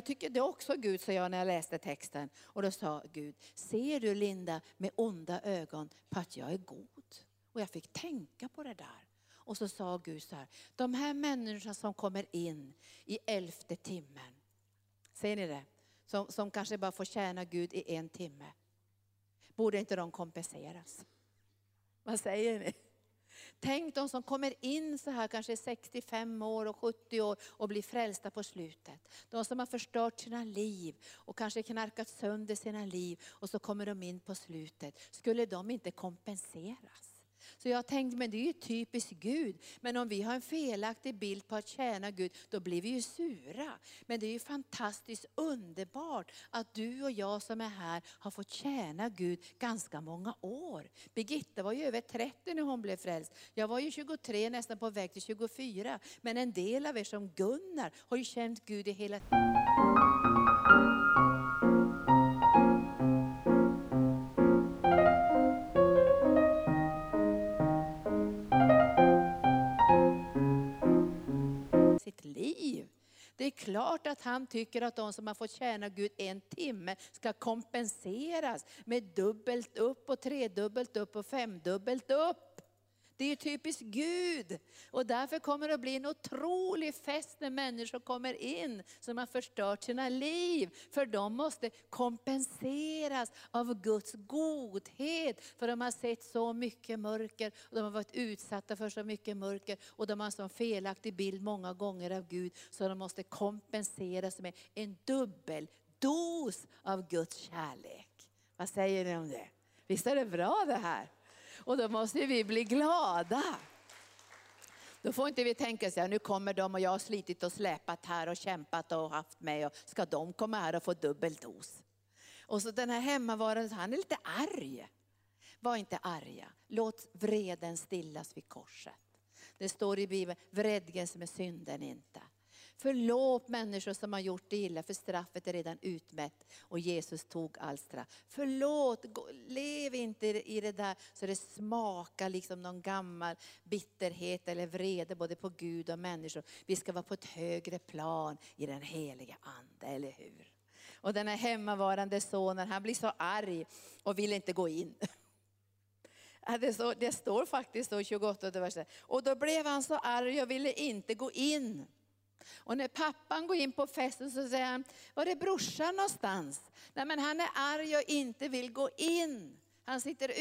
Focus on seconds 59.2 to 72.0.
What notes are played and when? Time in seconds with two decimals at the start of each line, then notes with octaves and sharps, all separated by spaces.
59.32 A#2 G5
59.55 G#5
59.67 A#5
59.77 G3 A#3 C#4 C6
59.96 D#6
60.01 C#6
60.24 A#2 D#6
60.36 C#6
60.47 D#6
60.65 D#6
60.69 G3 A#3 C#4 F6
61.16 C3 C#6
61.62 F3 A#3 C#4
62.07 C3 A#5
62.42 A#5
62.54 F3 A#3 C#4 G#5
62.99 C3
63.46 F3 A#3 C#4
63.91 C3
64.37 F3 A#3 C#4
64.84 F3 G5
64.91 F5
64.98 D#5
65.06 F5
65.29 D#4
65.34 C4
65.75 F3 C#5
65.96 C5
66.07 C#5
66.22 C4 D#4
66.36 D#5
66.67 D#3
67.13 G#3 D#4
67.60 D#3
68.06 G#3 D#4
68.52 C3 G5
68.60 F5
68.69 D#5
68.80 F5
68.97 F3 C4 G5
69.44 C3 G5
69.79 A#5
69.89 F3 C4 G#5
70.35 C#3
70.82 F3 C4 D#4
71.28 C#3
71.73 F3 C4 D#4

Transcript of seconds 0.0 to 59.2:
tycker det också Gud, sa jag när jag läste texten. Och då sa Gud, ser du Linda med onda ögon på att jag är god? Och jag fick tänka på det där. Och så sa Gud så här, de här människorna som kommer in i elfte timmen, ser ni det? Som, som kanske bara får tjäna Gud i en timme. Borde inte de kompenseras? Vad säger ni? Tänk de som kommer in så här kanske 65 år och 70 år och blir frälsta på slutet. De som har förstört sina liv och kanske knarkat sönder sina liv och så kommer de in på slutet. Skulle de inte kompenseras? Så jag tänkte, men det är ju typiskt Gud. Men om vi har en felaktig bild på att tjäna Gud, då blir vi ju sura. Men det är ju fantastiskt underbart att du och jag som är här har fått tjäna Gud ganska många år. Birgitta var ju över 30 när hon blev frälst. Jag var ju 23, nästan på väg till 24. Men en del av er som Gunnar har ju känt Gud i hela